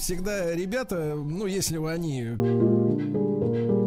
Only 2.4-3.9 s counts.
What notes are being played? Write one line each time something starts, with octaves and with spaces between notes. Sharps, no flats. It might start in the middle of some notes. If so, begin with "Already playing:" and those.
Already playing: A#2 G4
G#3 F4
D3
G3 G#4
A#2 A#4
G3 G#4